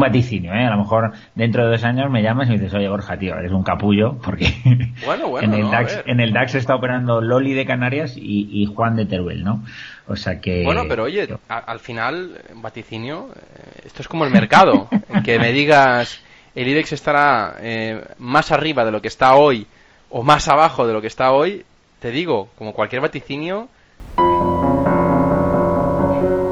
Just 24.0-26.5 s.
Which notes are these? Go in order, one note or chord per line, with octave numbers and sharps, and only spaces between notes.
F2 B5
F1
C#3
F1
C#3
F1
F1
C#3
F#1
F#3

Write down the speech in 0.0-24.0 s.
vaticinio, ¿eh? A lo mejor dentro de dos años me llamas y me dices, oye Borja, tío, eres un capullo, porque bueno, bueno, en, el no, DAX, en el DAX está operando Loli de Canarias y, y, Juan de Teruel, ¿no? O sea que... Bueno, pero oye, a, al final, vaticinio, eh, esto es como el mercado, que me digas el IBEX estará eh, más arriba de lo que está hoy o más abajo de lo que está hoy, te digo, como cualquier vaticinio,